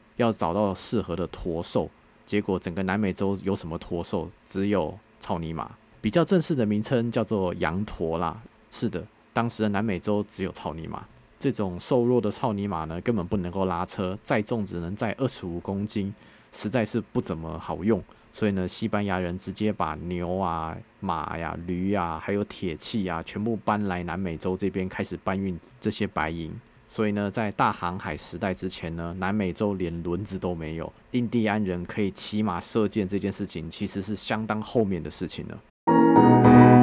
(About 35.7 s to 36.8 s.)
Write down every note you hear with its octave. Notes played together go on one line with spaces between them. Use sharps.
E3 A#3 C#4 A#5
B2 G#3 B3 D#4 A#5
B2 G#3 B3 D#4 B5
B5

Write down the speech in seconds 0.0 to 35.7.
要找到适合的驼兽。结果整个南美洲有什么驼兽？只有草泥马。比较正式的名称叫做羊驼啦。是的，当时的南美洲只有草泥马。这种瘦弱的草泥马呢，根本不能够拉车，载重只能载二十五公斤，实在是不怎么好用。所以呢，西班牙人直接把牛啊、马呀、驴啊，还有铁器啊，全部搬来南美洲这边，开始搬运这些白银。所以呢，在大航海时代之前呢，南美洲连轮子都没有，印第安人可以骑马射箭这件事情，其实是相当后面的事情了。